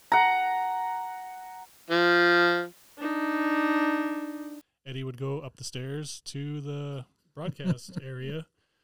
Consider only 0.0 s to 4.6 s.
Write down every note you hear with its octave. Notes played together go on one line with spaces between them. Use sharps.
F#5 A#5
F3
D4 D#4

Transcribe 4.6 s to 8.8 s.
Eddie would go up the stairs to the broadcast area